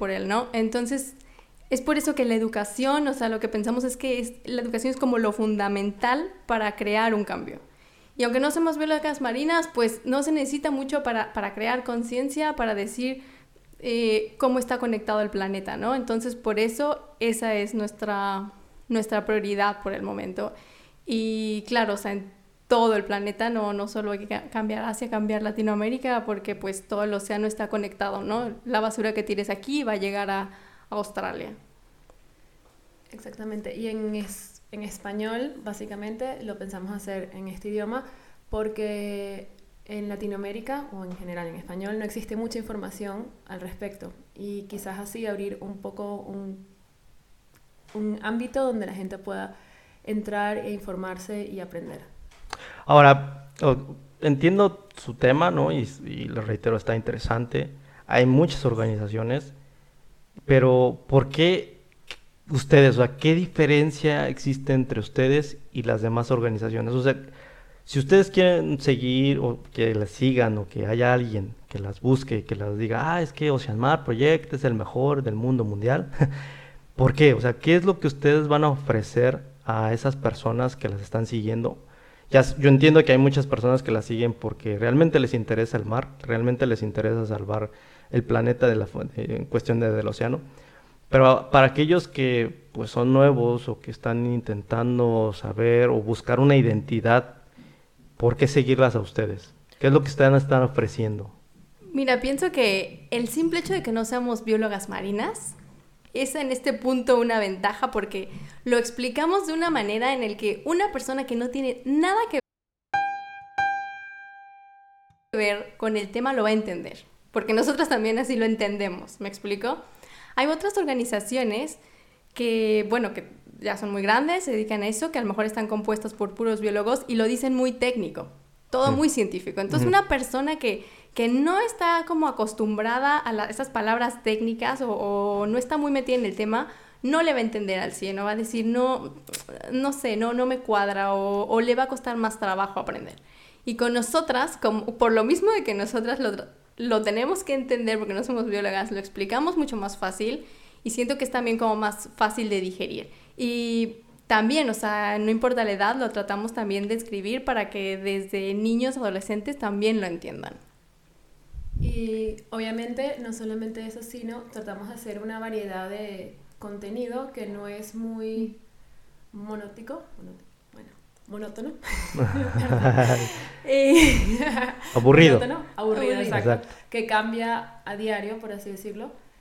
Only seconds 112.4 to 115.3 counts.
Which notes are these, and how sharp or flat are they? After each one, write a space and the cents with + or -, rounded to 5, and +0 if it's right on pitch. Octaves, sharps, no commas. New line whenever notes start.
G5 +30
G5 +20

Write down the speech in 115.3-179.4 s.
ver con el tema lo va a entender, porque nosotros también así lo entendemos, ¿me explico? Hay otras organizaciones que, bueno, que ya son muy grandes, se dedican a eso, que a lo mejor están compuestos por puros biólogos y lo dicen muy técnico, todo muy científico. Entonces, una persona que, que no está como acostumbrada a esas palabras técnicas o, no está muy metida en el tema, no le va a entender al 100, va a decir, no, no sé, no, no me cuadra o, le va a costar más trabajo aprender. Y con nosotras, como, por lo mismo de que nosotras lo, lo tenemos que entender porque no somos biólogas, lo explicamos mucho más fácil y siento que es también como más fácil de digerir. Y también, o sea, no importa la edad, lo tratamos también de escribir para que desde niños, adolescentes también lo entiendan. Y obviamente no solamente eso, sino tratamos de hacer una variedad de contenido que no es muy monótico, monótico, monótono. aburrido. Monótono, aburrido, exacto. Que cambia a diario, por así decirlo